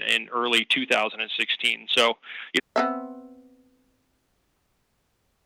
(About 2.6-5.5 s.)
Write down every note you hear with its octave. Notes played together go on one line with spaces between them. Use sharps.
B3 C4 E5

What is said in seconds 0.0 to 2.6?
in early 2016. So, you